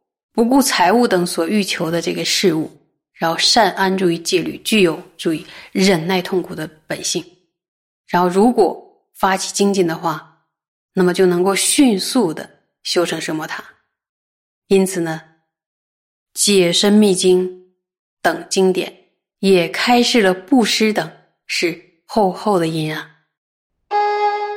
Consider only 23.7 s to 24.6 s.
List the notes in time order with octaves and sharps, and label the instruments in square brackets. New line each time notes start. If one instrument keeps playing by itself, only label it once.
[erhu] G#4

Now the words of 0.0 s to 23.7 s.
不顾财物等所欲求的这个事物，然后善安住于戒律，具有注意忍耐痛苦的本性，然后如果发起精进的话，那么就能够迅速的修成什么塔。因此呢，《解深密经》等经典也开示了布施等是厚厚的因啊。